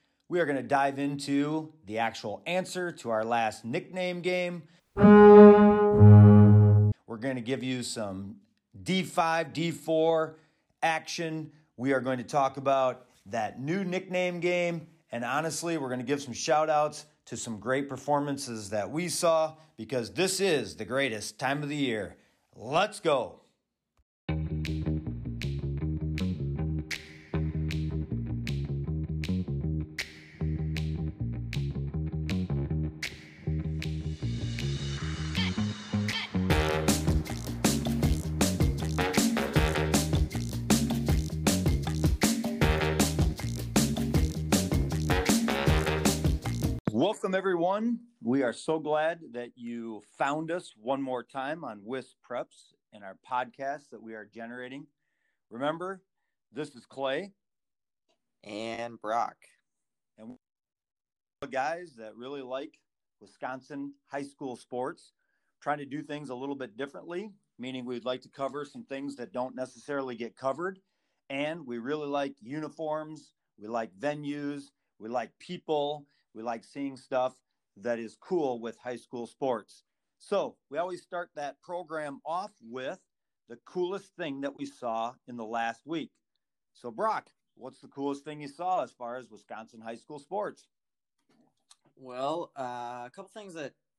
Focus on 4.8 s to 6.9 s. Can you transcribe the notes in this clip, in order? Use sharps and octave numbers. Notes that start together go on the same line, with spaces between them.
G#3
G#2